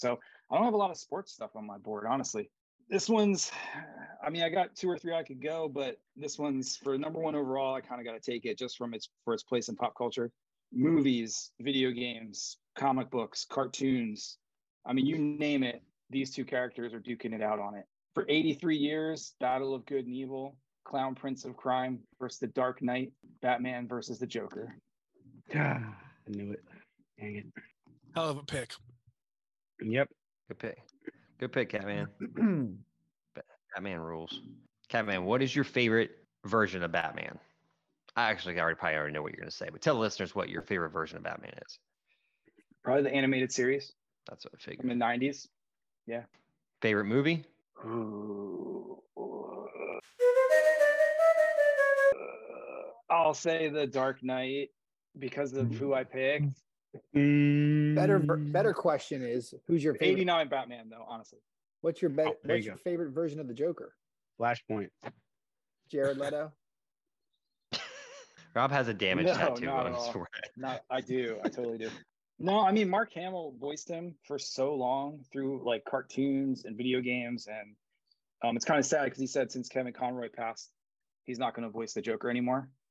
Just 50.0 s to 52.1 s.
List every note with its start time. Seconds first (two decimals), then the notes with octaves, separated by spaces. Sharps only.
50.20 B4
50.35 C5
50.49 D#5
50.64 D#5
50.79 D5
50.98 D#5
51.18 E5
51.38 D#5
51.57 D5
51.77 C#5
51.96 C#5